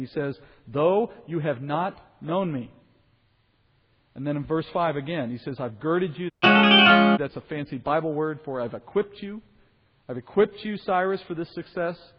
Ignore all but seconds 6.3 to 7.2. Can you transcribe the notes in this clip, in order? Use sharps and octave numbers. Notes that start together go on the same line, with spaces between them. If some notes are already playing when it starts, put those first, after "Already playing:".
F3 G#3 C#4 F#4
A4
G#4
G4
F#4
F3 G#3 C#4 F4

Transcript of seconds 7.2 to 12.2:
That's a fancy Bible word for I've equipped you. I've equipped you, Cyrus, for this success,